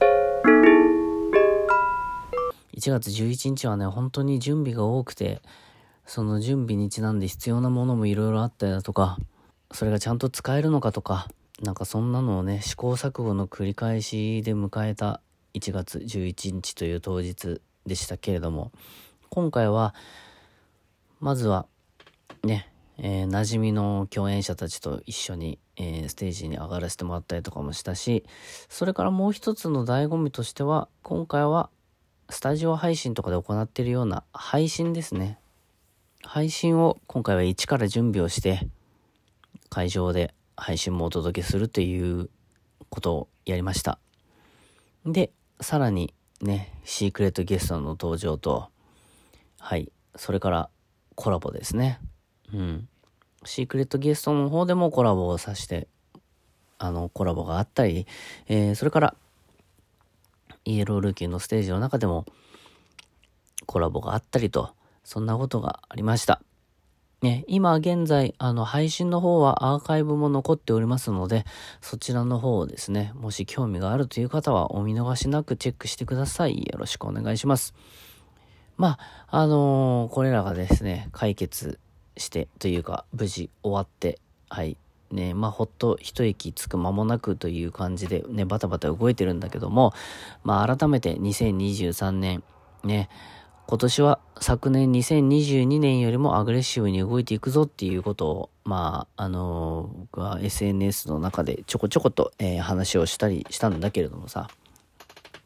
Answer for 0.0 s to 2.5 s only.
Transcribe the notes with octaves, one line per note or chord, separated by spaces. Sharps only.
G#4 C5 C#5 F5
B3 D#4 A4
E4 G#4
G4 G#4 D#5
B5 F6
B4 D6